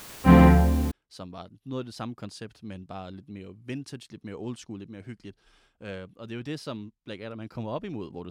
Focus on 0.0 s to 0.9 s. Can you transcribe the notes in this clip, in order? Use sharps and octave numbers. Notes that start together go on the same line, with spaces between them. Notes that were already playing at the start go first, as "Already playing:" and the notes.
D2 D3 F3 C4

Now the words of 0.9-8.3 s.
som var noget af det samme koncept, men bare lidt mere vintage, lidt mere old school, lidt mere hyggeligt. Øh, og det er jo det, som Black Adam han kommer op imod, hvor du